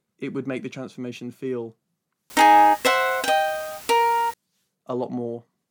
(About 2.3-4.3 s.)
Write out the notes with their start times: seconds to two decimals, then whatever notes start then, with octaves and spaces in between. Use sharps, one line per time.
2.37 D#4 G#4 G#5
2.85 C5 E5 F#5
3.24 D#5 G5
3.89 A#4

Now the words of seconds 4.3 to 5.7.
a lot more